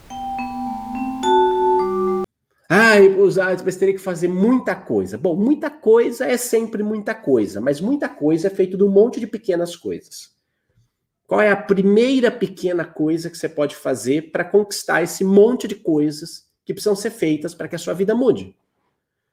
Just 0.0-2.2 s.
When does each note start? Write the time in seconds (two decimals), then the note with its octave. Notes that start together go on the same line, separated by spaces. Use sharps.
0.10 B3 G5
0.39 B3
0.66 A3
0.95 C4
1.23 F#4 A5
1.51 F#4
1.79 G3 D6
2.07 G3